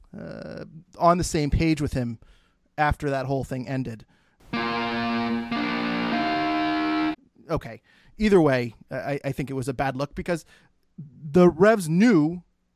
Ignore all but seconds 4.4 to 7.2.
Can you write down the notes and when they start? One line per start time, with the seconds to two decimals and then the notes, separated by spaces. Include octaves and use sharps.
4.53 A#3 F4
5.52 A#3 D4
6.12 D#4 F5